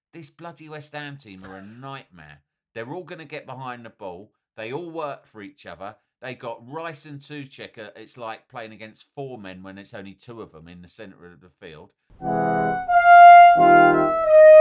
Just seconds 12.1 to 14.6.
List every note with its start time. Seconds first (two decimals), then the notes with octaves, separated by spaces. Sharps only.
12.22 C3 E3 G#3 F#5
12.90 F5
13.57 D#3 G3 C4 F4 F5
13.91 E5
14.25 D#5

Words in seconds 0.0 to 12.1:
this bloody West Ham team are a nightmare. They're all going to get behind the ball. They all work for each other. They got Rice and Soucek. It's like playing against four men when it's only two of them in the centre of the field.